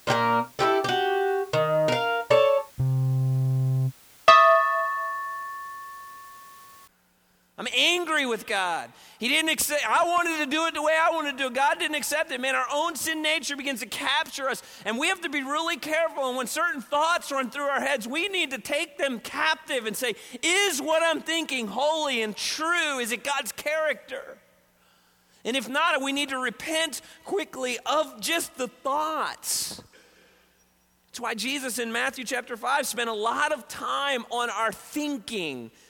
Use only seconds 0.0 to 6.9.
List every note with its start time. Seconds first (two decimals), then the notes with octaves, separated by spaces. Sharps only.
0.07 A#2 A#3 G4 A#4
0.59 E4 F4 G4 A4
0.84 F#4 G4
1.53 D#3
1.88 A#4 F5
2.30 A4 C#5 D5 A5
2.79 C3
4.28 E5 C#6 D#6 A6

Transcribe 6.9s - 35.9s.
I'm angry with God. He didn't accept, I wanted to do it the way I wanted to do it. God didn't accept it. Man, our own sin nature begins to capture us, and we have to be really careful. And when certain thoughts run through our heads, we need to take them captive and say, Is what I'm thinking holy and true? Is it God's character? And if not, we need to repent quickly of just the thoughts. That's why Jesus in Matthew chapter 5 spent a lot of time on our thinking.